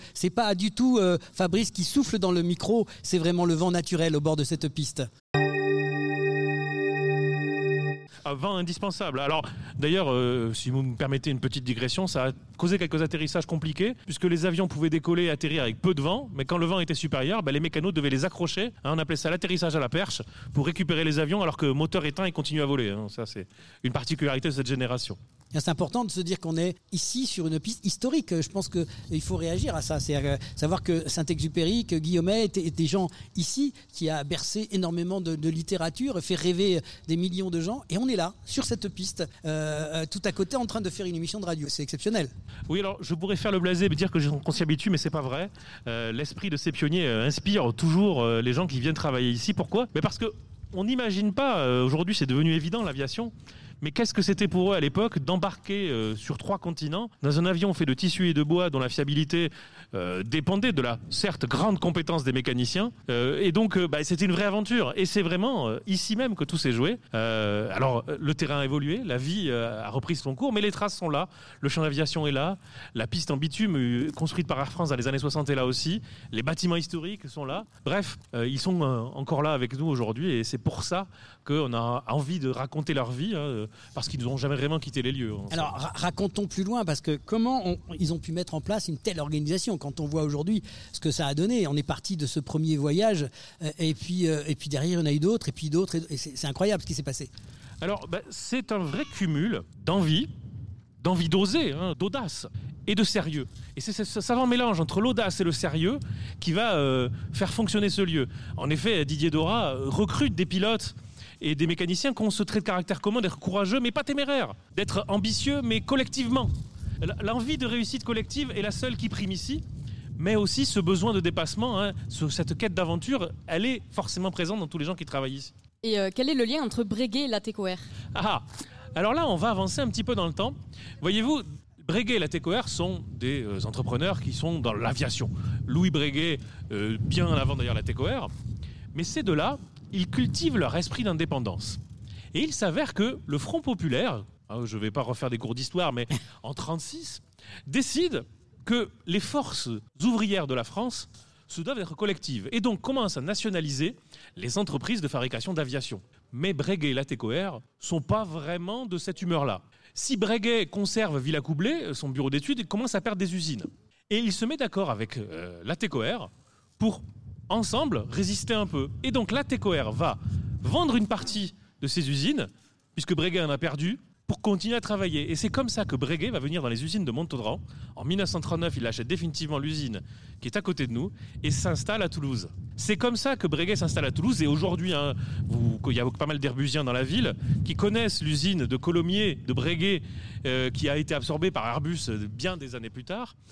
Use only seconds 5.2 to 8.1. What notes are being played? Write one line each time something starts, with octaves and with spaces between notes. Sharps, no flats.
D3 G4 A#6 D#7